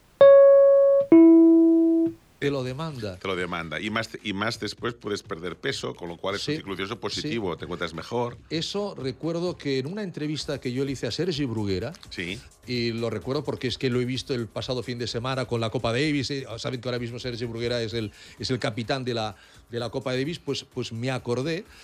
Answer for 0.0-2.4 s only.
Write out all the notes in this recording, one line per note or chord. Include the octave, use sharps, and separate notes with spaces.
C#5
E4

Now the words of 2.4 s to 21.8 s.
Te lo demanda. Te lo demanda. Y más, y más después puedes perder peso, con lo cual es Sí, un ciclo vicioso positivo. Te encuentras mejor. Eso recuerdo que en una entrevista que yo le hice a Sergi Bruguera, Sí. y lo recuerdo porque es que lo he visto el pasado fin de semana con la Copa Davis. eh, Saben que ahora mismo Sergi Bruguera es el, es el capitán de la, de la Copa Davis, pues, pues me acordé